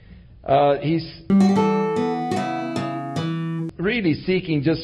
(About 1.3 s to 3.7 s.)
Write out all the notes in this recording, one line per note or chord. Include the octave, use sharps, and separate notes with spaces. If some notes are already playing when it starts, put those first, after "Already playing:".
Already playing: G3
F#4
G4
E3 A4
B3
F#4
C#3 E4
C#3
E3